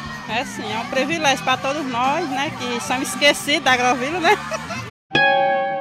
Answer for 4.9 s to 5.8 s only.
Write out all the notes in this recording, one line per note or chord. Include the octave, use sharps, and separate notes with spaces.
C#5 G5 G#5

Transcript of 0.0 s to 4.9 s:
É sim, é um privilégio para todos nós, né, que somos esquecidos da Agrovila, né?